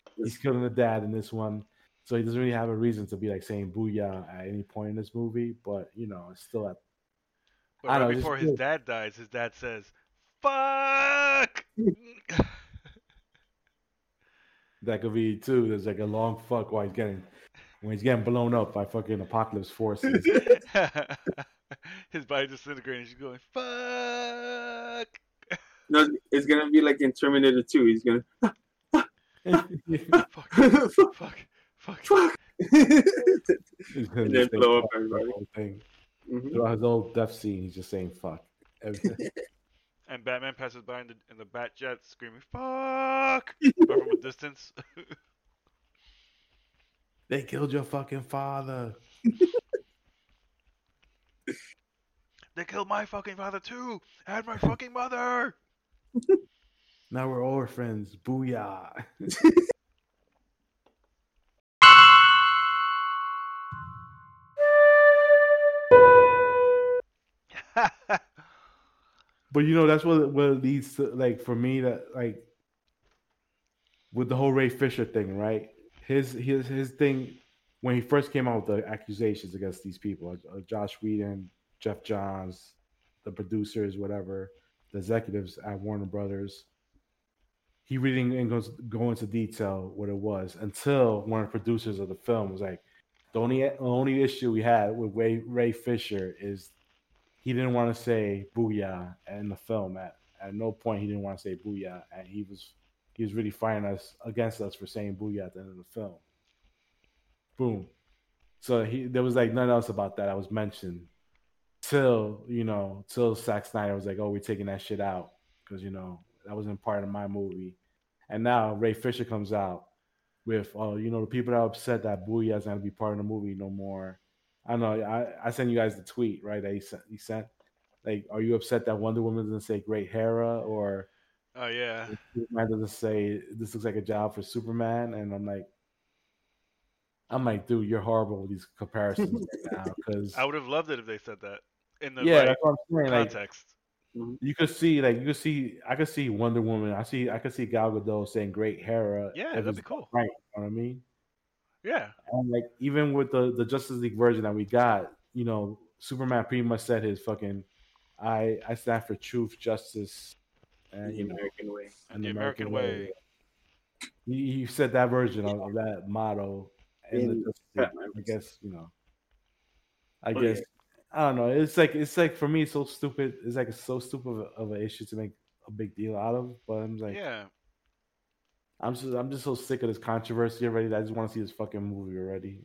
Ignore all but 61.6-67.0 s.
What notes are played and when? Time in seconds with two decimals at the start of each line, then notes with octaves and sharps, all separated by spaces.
61.82 C6 C#6 E6 F#6
64.58 D5
65.91 B4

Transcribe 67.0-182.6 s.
But you know, that's what what leads to like for me that like with the whole Ray Fisher thing, right? His his his thing when he first came out with the accusations against these people, uh, Joss Whedon, Geoff Johns, the producers, whatever, the executives at Warner Brothers. He really didn't go, go into detail what it was until one of the producers of the film was like, the only the only issue we had with Ray, Ray Fisher is he didn't want to say booyah in the film. At at no point he didn't want to say booyah, and he was he was really fighting us against us for saying booyah at the end of the film. Boom. So he there was like nothing else about that I was mentioned till you know till Zack Snyder was like, oh, we're taking that shit out because you know that wasn't part of my movie, and now Ray Fisher comes out with oh, you know the people that are upset that booyah is not gonna be part of the movie no more. I know I, I sent you guys the tweet right that he sent. He sent like, are you upset that Wonder Woman doesn't say Great Hera or Oh yeah. Superman doesn't say this looks like a job for Superman? And I'm like, I'm like, dude, you're horrible with these comparisons right now because I would have loved it if they said that in the yeah, right that's what I'm saying. Like, context. Mm-hmm. you could see, like, you could see, I could see Wonder Woman. I see, I could see Gal Gadot saying Great Hera. Yeah, that'd be cool. Right, you know what I mean? Yeah. And like even with the the Justice League version that we got, you know, Superman pretty much said his fucking, I I stand for truth, justice, and The you know, American way. and The American way. He, he said that version of, of that motto, and In the Justice League, I guess you know. I Oh, guess yeah. I don't know. It's like it's like for me, it's so stupid. It's like it's so stupid of, of an issue to make a big deal out of. But I'm like, Yeah. I'm just I'm just so sick of this controversy already. That I just want to see this fucking movie already.